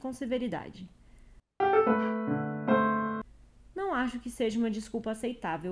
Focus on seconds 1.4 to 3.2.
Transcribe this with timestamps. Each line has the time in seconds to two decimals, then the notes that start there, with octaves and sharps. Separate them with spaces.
1.60 G4
1.73 A4
1.86 A3 B4
2.27 D3
2.68 A3 C5